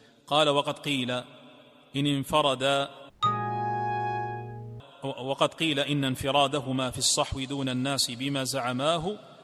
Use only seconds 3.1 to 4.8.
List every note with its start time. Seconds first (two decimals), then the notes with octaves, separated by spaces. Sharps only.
3.23 A#2 G#3 F4 F#4 G#5 D#6